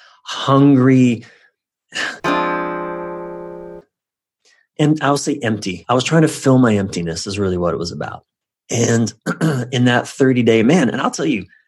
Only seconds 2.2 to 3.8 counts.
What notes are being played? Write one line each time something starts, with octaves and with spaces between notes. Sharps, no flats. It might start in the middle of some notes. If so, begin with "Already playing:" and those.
F3 G#3 C4 D4